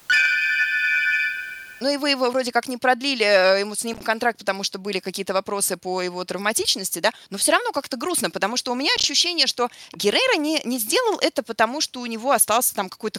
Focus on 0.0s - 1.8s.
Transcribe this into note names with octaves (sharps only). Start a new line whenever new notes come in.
F#6 G6 A6 D7 D#7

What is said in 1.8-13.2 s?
Ну и вы его вроде как не продлили, э, ему с ним контракт, потому что были какие-то вопросы по его травматичности, да, но все равно как-то грустно, потому что у меня ощущение, что Геррера не, не сделал это, потому что у него остался там какой-то